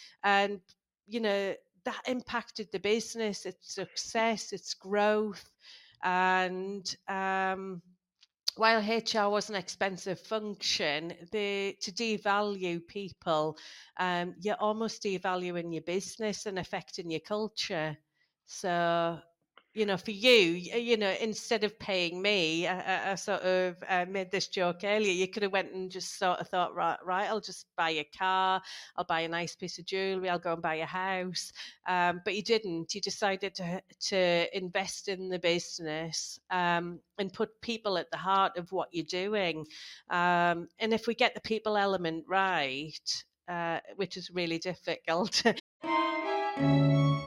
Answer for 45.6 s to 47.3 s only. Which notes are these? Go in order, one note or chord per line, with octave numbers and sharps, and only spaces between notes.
D#4 E4 C6
G4 E5 G#5
D2 C#4 E5
C#6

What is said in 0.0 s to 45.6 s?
And you know that impacted the business its success its growth. And um, while HR was an expensive function, the, to devalue people, um, you're almost devaluing your business and affecting your culture. So you know, for you, you know, instead of paying me, I, I sort of uh, made this joke earlier. You could have went and just sort of thought, right, right, I'll just buy a car, I'll buy a nice piece of jewelry, I'll go and buy a house. Um, but you didn't. You decided to to invest in the business um, and put people at the heart of what you're doing. Um, and if we get the people element right, uh, which is really difficult.